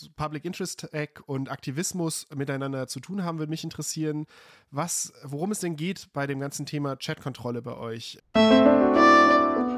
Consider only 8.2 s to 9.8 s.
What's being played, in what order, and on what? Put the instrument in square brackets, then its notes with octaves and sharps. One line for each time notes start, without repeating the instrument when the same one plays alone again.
[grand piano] A3 [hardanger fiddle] E5
[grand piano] C4
D4
F#4
[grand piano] E4 [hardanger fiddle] D5
[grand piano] D4
B3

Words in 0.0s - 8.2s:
Public Interest Act und Aktivismus miteinander zu tun haben, würde mich interessieren, was, worum es denn geht bei dem ganzen Thema Chatkontrolle bei euch.